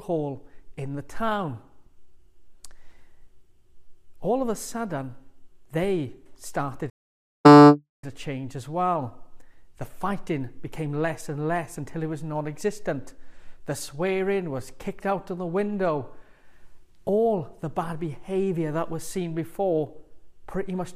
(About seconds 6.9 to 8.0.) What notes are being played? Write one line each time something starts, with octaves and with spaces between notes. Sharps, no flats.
D3